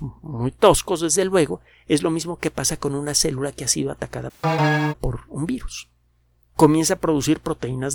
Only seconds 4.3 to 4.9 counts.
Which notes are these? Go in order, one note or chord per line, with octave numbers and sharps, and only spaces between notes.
D#3
D3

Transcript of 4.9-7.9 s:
por un virus. Comienza a producir proteínas